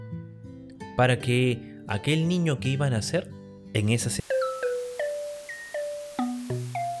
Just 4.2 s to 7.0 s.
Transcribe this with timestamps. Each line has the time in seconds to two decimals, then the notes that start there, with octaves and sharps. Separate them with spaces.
4.30 C5
4.41 E6
4.63 B4
4.99 D5
5.49 A#6
5.74 D5
6.19 B3
6.50 B2
6.75 F5